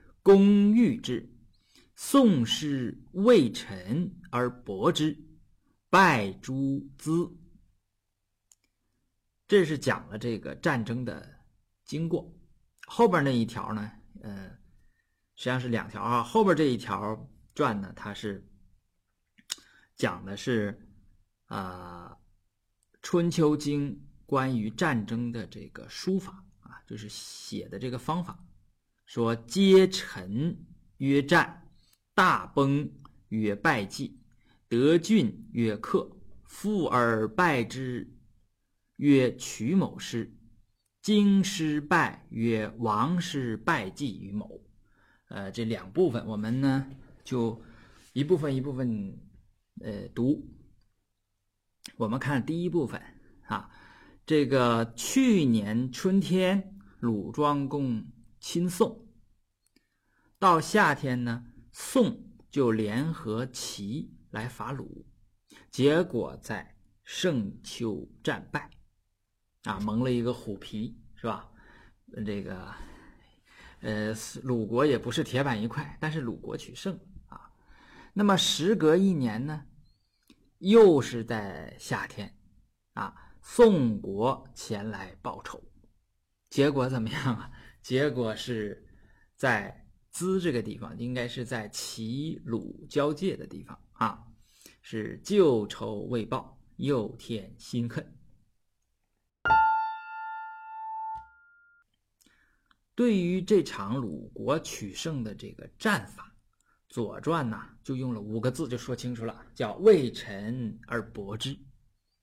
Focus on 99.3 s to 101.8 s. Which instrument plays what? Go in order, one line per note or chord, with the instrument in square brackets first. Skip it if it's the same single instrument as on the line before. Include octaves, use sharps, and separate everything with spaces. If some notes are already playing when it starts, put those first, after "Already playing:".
[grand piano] A5 F6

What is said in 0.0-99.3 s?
公欲之。宋师未臣而薄之，拜诸资。这是讲了这个战争的经过。后边那一条呢，呃，实际上是两条啊。后边这一条传呢，它是讲的是啊，《春秋经》。关于战争的这个书法啊，就是写的这个方法，说皆臣曰战，大崩曰败绩，得郡曰克，富而败之曰取某师，经失败曰王师败绩于某。呃，这两部分我们呢就一部分一部分呃读。我们看第一部分啊。这个去年春天，鲁庄公亲宋，到夏天呢，宋就联合齐来伐鲁，结果在盛秋战败，啊，蒙了一个虎皮，是吧？这个，呃，鲁国也不是铁板一块，但是鲁国取胜啊。那么时隔一年呢，又是在夏天，啊。宋国前来报仇，结果怎么样啊？结果是在资这个地方，应该是在齐鲁交界的地方啊，是旧仇未报，又添新恨。